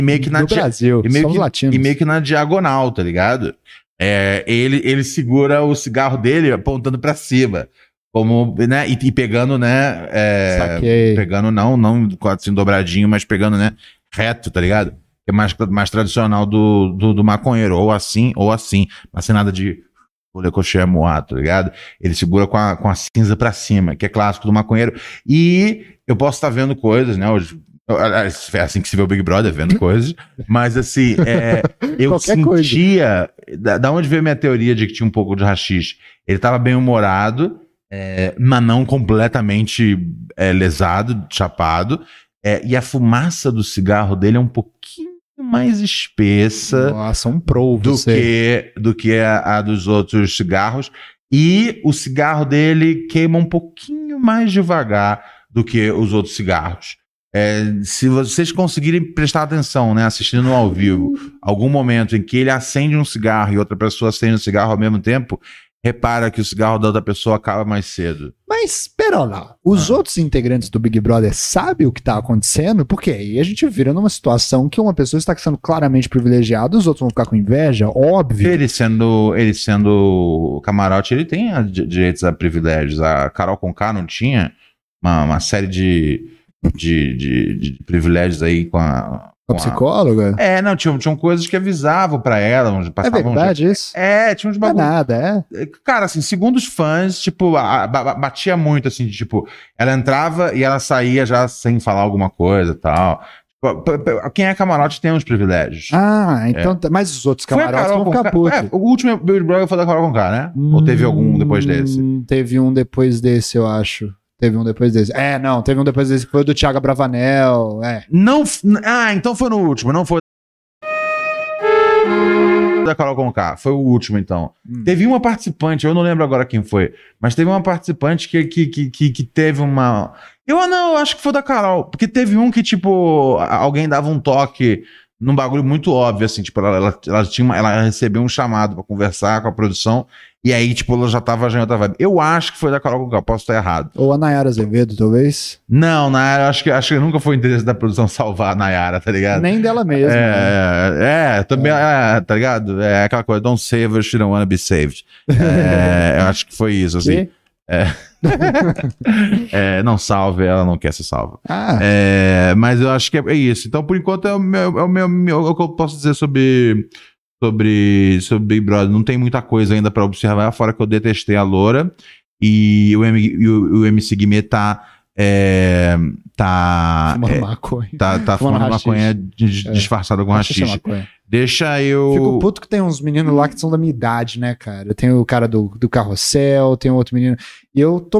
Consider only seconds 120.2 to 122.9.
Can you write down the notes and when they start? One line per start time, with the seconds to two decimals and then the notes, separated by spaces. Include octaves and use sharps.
120.85 D#5
121.61 G#4 A4
122.05 G#3 F4